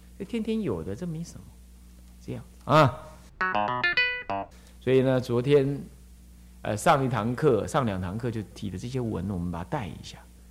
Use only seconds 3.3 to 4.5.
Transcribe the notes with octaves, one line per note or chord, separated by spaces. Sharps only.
F#3
G#2
B2
F4
B4
G2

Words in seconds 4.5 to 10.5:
所以呢，昨天呃上一堂课，上两堂课就提的这些文，我们把它带一下。